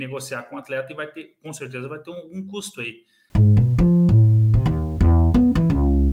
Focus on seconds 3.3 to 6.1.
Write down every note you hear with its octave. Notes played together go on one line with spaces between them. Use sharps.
G#2
B2
F3
A2
C3
D#2
E2
B3
E3
C#2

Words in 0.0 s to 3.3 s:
negociar com o atleta e vai ter, com certeza, vai ter um, um custo aí.